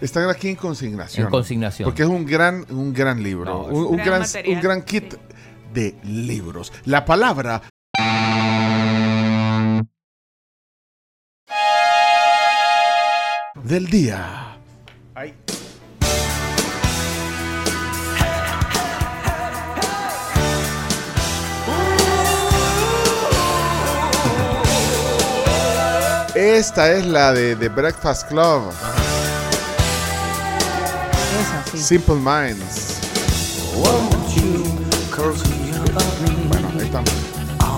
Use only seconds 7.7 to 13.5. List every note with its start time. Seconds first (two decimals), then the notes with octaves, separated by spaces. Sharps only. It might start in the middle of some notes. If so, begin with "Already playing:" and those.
7.95 A2 G5
11.53 D#5 F5 G#5